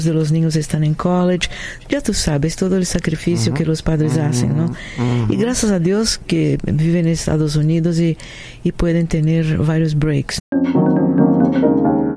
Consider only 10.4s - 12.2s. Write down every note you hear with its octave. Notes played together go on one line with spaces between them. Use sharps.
F2 C#4
D#3 F#3 A#3
C4
F2 C#4
D#3 F#3 A#3 C#4
D#2 C4
C4
C#3 G#3 D#4 A#4
D#2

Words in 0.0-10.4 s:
de los niños están en college. Ya tú sabes todo el sacrificio que los padres hacen, ¿no? Y gracias a Dios que viven en Estados Unidos y, y pueden tener varios breaks,